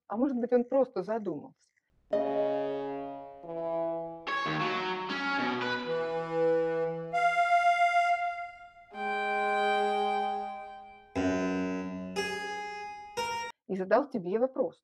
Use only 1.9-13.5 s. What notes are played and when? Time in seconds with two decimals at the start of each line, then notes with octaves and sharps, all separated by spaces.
2.13 C#3 D#5
3.44 E3
4.28 C#5
4.46 D#2
4.61 F#3
5.10 C#4
5.39 B2
5.62 B4
5.84 E3
7.13 F5
8.95 G#3 G5
11.16 F#2
12.16 G#4
13.17 A#4